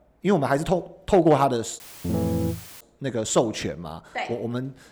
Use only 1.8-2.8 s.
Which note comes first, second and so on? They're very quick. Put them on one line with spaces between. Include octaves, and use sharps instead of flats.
F2 A2 E3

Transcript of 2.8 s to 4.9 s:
那个授权嘛，对，我我们